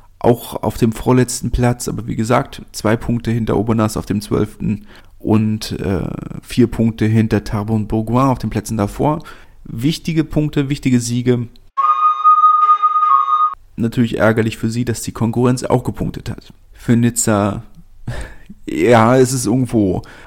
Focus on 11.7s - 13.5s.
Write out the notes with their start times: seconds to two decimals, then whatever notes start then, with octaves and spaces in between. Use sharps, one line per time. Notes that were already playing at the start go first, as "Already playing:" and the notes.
11.77 C#6
11.82 D#6
12.61 D#6
13.01 D#6
13.09 C#6
13.16 D#6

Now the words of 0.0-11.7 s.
Auch auf dem vorletzten Platz. Aber wie gesagt, zwei Punkte hinter Obernas auf dem zwölften und äh, vier Punkte hinter Tarbon Bourgoin auf den Plätzen davor. Wichtige Punkte, wichtige Siege.